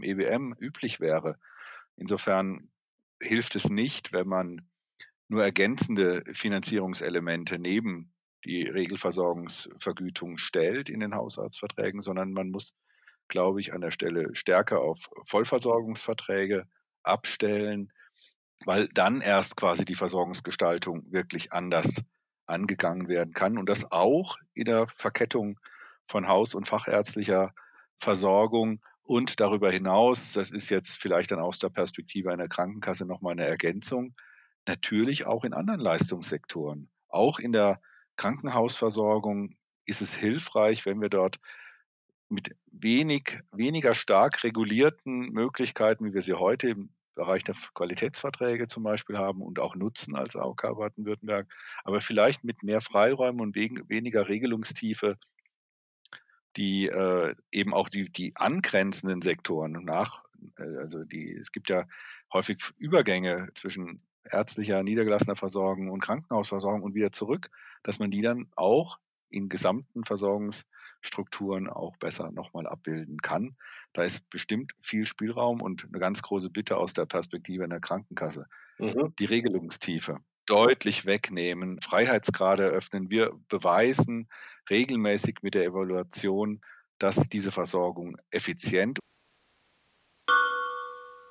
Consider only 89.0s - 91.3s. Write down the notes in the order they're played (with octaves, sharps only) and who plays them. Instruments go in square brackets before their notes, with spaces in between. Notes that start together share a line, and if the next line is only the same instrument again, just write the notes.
[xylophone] B4 C#6 D6 F6 F#6 G7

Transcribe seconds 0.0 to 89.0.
EWM üblich wäre. Insofern hilft es nicht, wenn man nur ergänzende Finanzierungselemente neben die Regelversorgungsvergütung stellt in den Hausarztverträgen, sondern man muss, glaube ich, an der Stelle stärker auf Vollversorgungsverträge abstellen, weil dann erst quasi die Versorgungsgestaltung wirklich anders angegangen werden kann und das auch in der Verkettung von haus- und fachärztlicher Versorgung und darüber hinaus, das ist jetzt vielleicht dann aus der Perspektive einer Krankenkasse nochmal eine Ergänzung, natürlich auch in anderen Leistungssektoren. Auch in der Krankenhausversorgung ist es hilfreich, wenn wir dort mit wenig, weniger stark regulierten Möglichkeiten, wie wir sie heute Bereich der Qualitätsverträge zum Beispiel haben und auch nutzen als AOK Baden-Württemberg, aber vielleicht mit mehr Freiräumen und weniger Regelungstiefe, die äh, eben auch die, die angrenzenden Sektoren nach, äh, also die, es gibt ja häufig Übergänge zwischen ärztlicher, niedergelassener Versorgung und Krankenhausversorgung und wieder zurück, dass man die dann auch in gesamten Versorgungsstrukturen auch besser nochmal abbilden kann. Da ist bestimmt viel Spielraum und eine ganz große Bitte aus der Perspektive einer Krankenkasse. Mhm. Die Regelungstiefe deutlich wegnehmen, Freiheitsgrade eröffnen. Wir beweisen regelmäßig mit der Evaluation, dass diese Versorgung effizient